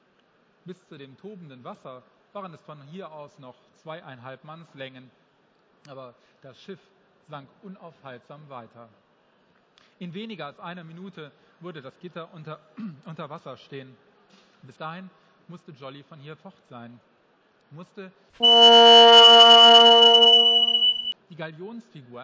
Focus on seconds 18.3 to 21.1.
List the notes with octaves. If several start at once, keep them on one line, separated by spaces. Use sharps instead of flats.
A#3 F#7